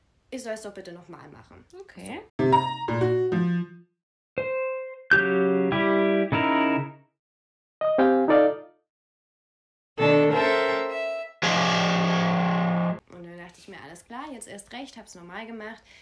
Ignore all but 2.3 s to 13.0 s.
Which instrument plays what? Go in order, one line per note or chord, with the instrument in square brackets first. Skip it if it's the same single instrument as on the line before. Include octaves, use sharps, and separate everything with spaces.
[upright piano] C3
A#5
A#2
F#4
F3
[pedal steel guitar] C5
C#3 F#3 G4 G6
G3 E4 G4
C#3 D#4 E4 A#4
[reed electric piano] D#5 D#6
C4 G4 C5 F5 G5 G#5
D#4 F4 A4 D5 D#5 F5
[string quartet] B2 D#3 D4 A4
C#4 A4 A#4 C5 E5 G5
E5
[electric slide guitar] F3 G#3 G#4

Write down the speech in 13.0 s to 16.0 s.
So. Und dann dachte ich mir, alles klar, jetzt erst recht, habe es nochmal gemacht